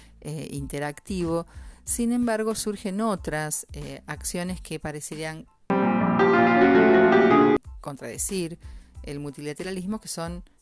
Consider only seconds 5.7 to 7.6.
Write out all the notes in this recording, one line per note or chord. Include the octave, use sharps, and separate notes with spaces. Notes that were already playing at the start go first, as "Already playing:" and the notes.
Already playing: A#1 G3 C4
A#2
A#1
F3 G4
A#2 F4
F4
C#4 F#4
A3 F#4
F3 F#4
A#2 G4
D3 G#4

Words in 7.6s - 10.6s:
contradecir el multilateralismo, que son